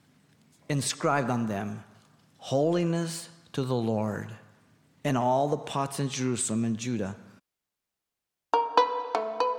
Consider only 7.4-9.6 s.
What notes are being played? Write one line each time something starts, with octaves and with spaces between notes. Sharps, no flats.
A#4
B4
A3
B4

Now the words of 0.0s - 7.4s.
inscribed on them holiness to the Lord. And all the pots in Jerusalem and Judah